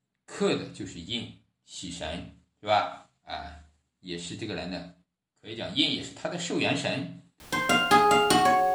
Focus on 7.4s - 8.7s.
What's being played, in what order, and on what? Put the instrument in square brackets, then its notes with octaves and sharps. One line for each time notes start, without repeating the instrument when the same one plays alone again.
[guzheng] C5
F5
G#4
F5
F#4
C#5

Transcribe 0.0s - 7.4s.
克的就是印喜神，是吧？啊，也是这个人的，可以讲印也是他的寿元神。